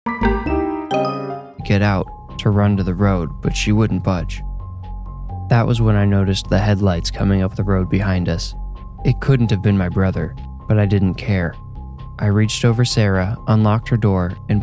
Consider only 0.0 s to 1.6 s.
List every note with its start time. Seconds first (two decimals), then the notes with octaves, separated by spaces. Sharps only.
0.06 A#3 B5 D6 B6
0.21 G#1 A#3 G4
0.46 D2 D#4 E4 G4 E7
0.91 C#3 G3 C4 D#5 G5
1.05 D#6
1.30 F5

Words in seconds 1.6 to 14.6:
get out, to run to the road, but she wouldn't budge. That was when I noticed the headlights coming up the road behind us. It couldn't have been my brother, but I didn't care. I reached over Sarah, unlocked her door, and